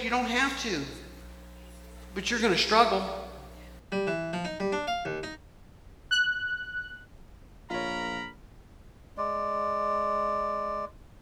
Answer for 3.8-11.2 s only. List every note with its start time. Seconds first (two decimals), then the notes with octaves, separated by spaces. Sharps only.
3.92 G3
4.07 E3
4.33 F3
4.45 D#4
4.60 G3
4.72 D4
4.87 F5
5.05 D#2
5.23 D#4
6.11 F#6
7.70 A#1 F4 A#4 C#5 A#5 B5
9.18 G#3 D5